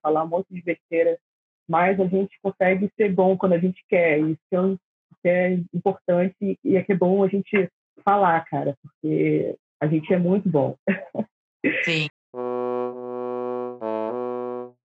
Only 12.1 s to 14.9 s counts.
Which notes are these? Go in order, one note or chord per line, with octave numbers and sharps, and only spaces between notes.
B2
B2
A2
B2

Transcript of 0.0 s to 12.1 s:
falar um monte de besteira, mas a gente consegue ser bom quando a gente quer. Isso é, importante e é que é bom a gente falar, cara, porque a gente é muito bom. Sim.